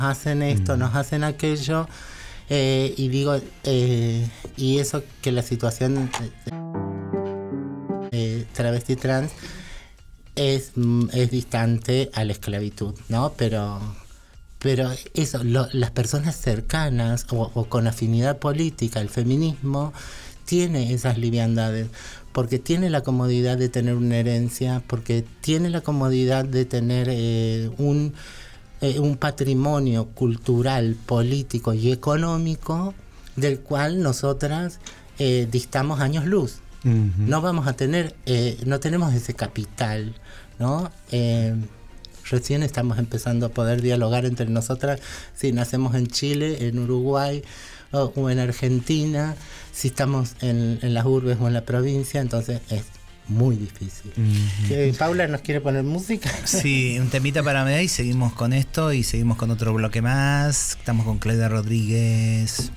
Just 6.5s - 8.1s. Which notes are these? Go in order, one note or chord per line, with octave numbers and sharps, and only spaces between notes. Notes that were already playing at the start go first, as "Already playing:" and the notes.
Already playing: E3
G2
G3
C#3
G3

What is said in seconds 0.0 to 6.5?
hacen esto, nos hacen aquello, eh, y digo, eh, y eso que la situación